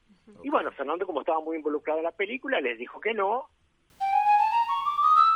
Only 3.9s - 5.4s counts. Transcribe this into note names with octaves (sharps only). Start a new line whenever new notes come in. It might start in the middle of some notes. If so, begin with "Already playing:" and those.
G5
G#5
G#5
A5
A#5
C#6
D6
D#6
E6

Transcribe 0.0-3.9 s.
Y bueno, Fernando, como estaba muy involucrado en la película, les dijo que no.